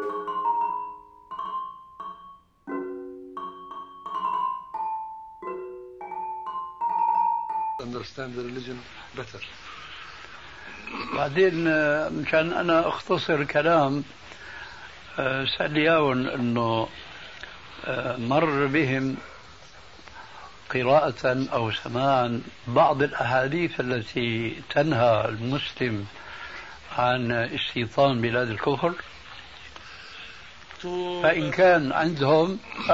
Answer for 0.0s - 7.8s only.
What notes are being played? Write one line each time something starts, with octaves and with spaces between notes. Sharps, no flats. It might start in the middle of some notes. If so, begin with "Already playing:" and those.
Already playing: D#4 G#4 C5
C#6
C6
A#5
B5
C6
C#6
C6
C#6
C#4 F#4 B4
C#6
C#6
C#6
C6
B5
C6
A5
F#4 B4
G#5
A5
C6
A#5
A5
A#5
A5
A#5
A5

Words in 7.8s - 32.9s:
understand the religion better. بعدين مشان أنا أختصر الكلام سأل ياون إنه مر بهم قراءة أو سماعا بعض الأحاديث التي تنهى المسلم عن استيطان بلاد الكفر فإن كان عندهم